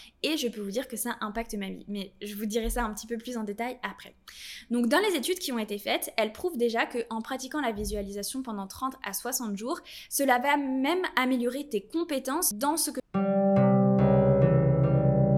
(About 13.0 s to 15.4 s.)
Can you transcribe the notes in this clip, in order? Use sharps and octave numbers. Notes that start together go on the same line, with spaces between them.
G3
C3
C#2
E3
G3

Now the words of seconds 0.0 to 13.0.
et je peux vous dire que ça impacte ma vie. Mais je vous dirai ça un petit peu plus en détail après. Donc dans les études qui ont été faites, elles prouvent déjà que en pratiquant la visualisation pendant 30 à 60 jours, cela va même améliorer tes compétences dans ce que